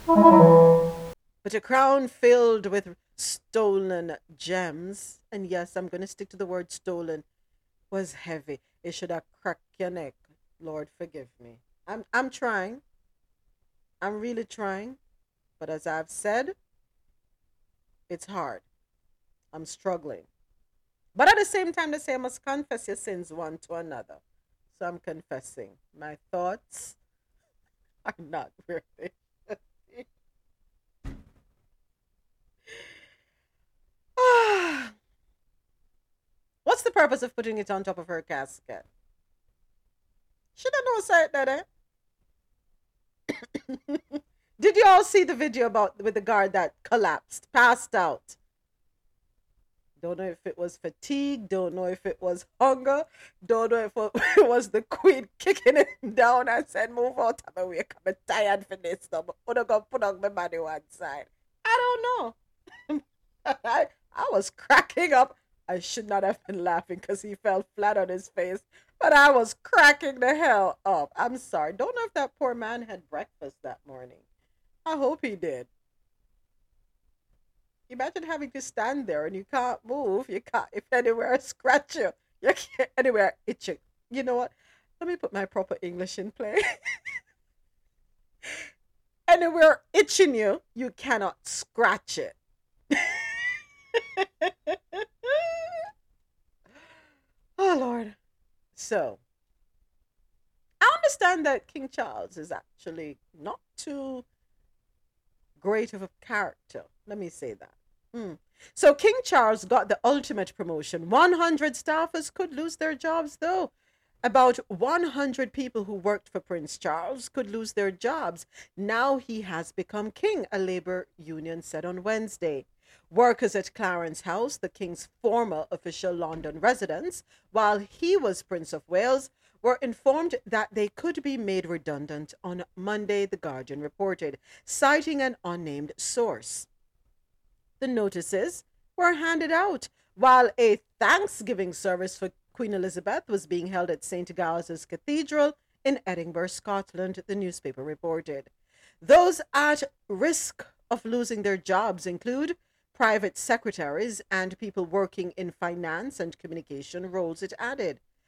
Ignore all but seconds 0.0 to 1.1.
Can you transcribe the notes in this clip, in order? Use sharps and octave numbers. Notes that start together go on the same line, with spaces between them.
E4
G#3
E4
F#3
E3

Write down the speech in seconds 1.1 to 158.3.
but a crown filled with stolen gems, and yes, I'm going to stick to the word stolen, was heavy. It should have cracked your neck. Lord, forgive me. I'm, I'm trying. I'm really trying. But as I've said, it's hard. I'm struggling. But at the same time, they say I must confess your sins one to another. So I'm confessing. My thoughts are not they. What's the purpose of putting it on top of her casket? Should I know say that, eh? Did you all see the video about with the guard that collapsed, passed out? Don't know if it was fatigue, don't know if it was hunger, don't know if it was the queen kicking him down and said, Move out of my way, I'm tired for this. I'm gonna put on my body one side. I don't know. I, I was cracking up. I should not have been laughing because he fell flat on his face, but I was cracking the hell up. I'm sorry. Don't know if that poor man had breakfast that morning. I hope he did. Imagine having to stand there and you can't move. You can't, if anywhere scratch you, you can't anywhere itch you. You know what? Let me put my proper English in play. anywhere itching you, you cannot scratch it. oh, Lord. So, I understand that King Charles is actually not too great of a character. Let me say that. Mm. So King Charles got the ultimate promotion. 100 staffers could lose their jobs, though. About 100 people who worked for Prince Charles could lose their jobs. Now he has become king, a labor union said on Wednesday. Workers at Clarence House, the king's former official London residence, while he was Prince of Wales, were informed that they could be made redundant on Monday, The Guardian reported, citing an unnamed source. The notices were handed out while a Thanksgiving service for Queen Elizabeth was being held at St. Giles' Cathedral in Edinburgh, Scotland, the newspaper reported. Those at risk of losing their jobs include private secretaries and people working in finance and communication roles, it added.